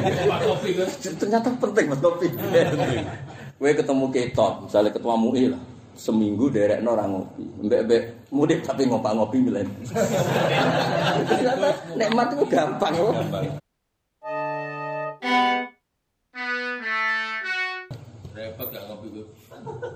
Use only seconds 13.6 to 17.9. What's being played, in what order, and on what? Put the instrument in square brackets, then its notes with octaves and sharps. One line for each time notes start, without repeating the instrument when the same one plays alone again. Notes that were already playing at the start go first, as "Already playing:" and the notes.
[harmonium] D3 D#5 A5
[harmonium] G#3 G4 [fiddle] B3 F#5
[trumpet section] B3
A3
F#4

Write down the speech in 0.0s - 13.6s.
Pak kopi. Ternyata penting mas kopi. Kue ketemu ketot, misalnya ketua MUI lah. Seminggu derek orang ngopi, mbek mbek mudik tapi ngopak ngopi. Ternyata nikmat itu gampang loh.